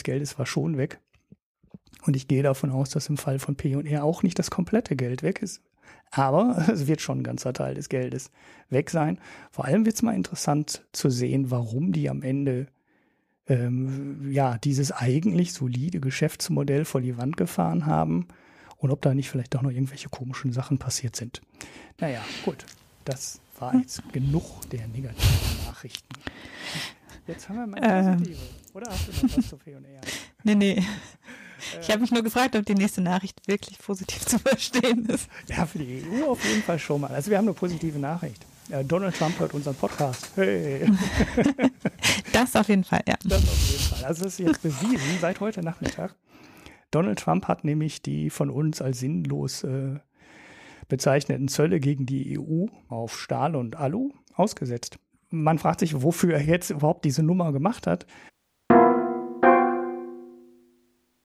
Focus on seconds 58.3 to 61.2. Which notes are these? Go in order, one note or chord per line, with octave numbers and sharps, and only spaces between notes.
A#3 B3 E4 F4
B3 F4 F#4 C5 G5